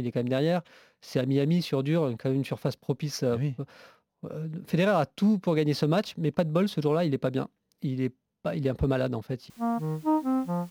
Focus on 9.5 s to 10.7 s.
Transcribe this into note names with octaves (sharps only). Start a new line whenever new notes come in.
A#3
D#3
D#4
C4
F3